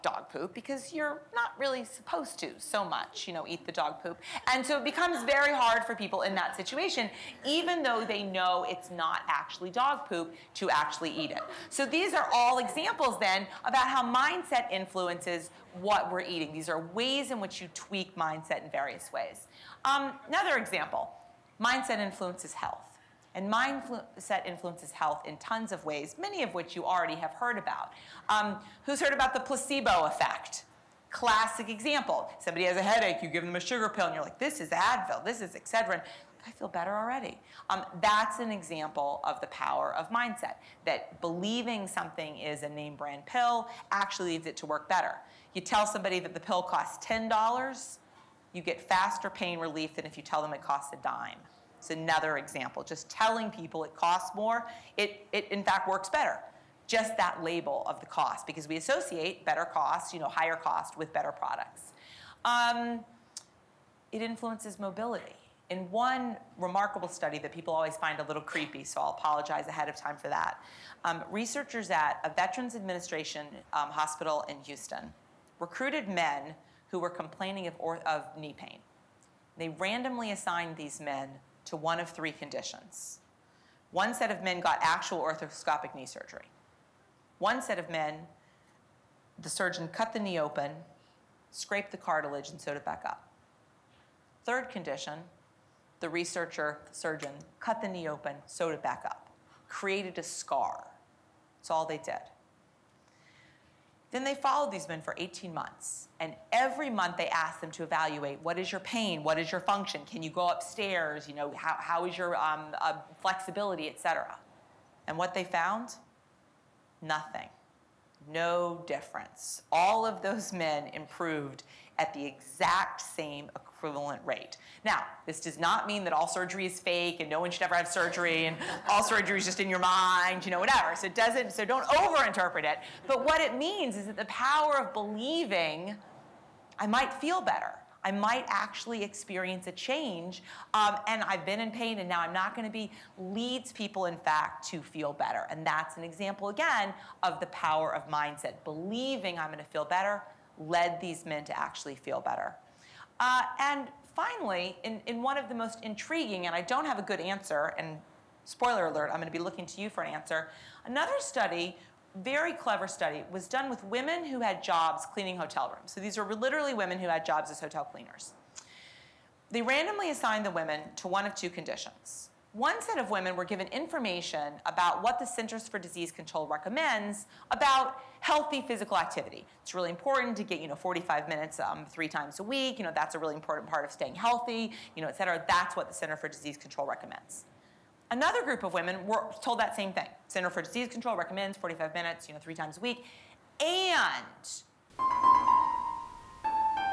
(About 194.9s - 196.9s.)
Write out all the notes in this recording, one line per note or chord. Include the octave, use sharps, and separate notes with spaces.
C6
B5
C6
B5
A#5
A5
G5